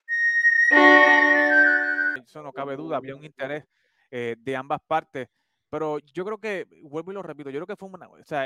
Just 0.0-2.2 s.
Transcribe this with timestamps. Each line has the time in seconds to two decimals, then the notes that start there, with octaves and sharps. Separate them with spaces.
0.09 A#6
0.72 D4 F#4
1.34 A6
1.50 G6
1.66 F#6
1.81 F#6
1.97 G6